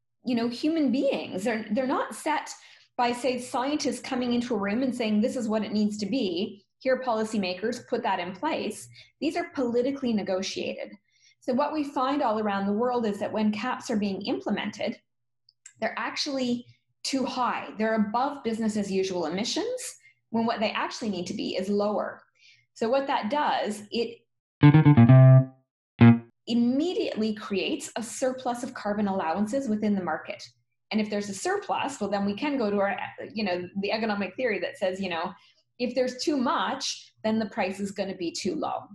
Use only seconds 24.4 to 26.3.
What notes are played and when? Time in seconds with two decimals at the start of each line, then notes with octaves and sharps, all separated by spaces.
24.63 D3
24.74 D#3
24.85 D3
24.97 A#2
25.09 C3
26.01 A#2